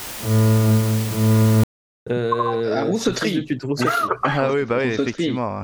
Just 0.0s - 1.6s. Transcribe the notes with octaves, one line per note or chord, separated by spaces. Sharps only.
A2
A2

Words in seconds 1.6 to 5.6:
Euh, Ah, rousseauterie. Ah oui, bah oui, effectivement.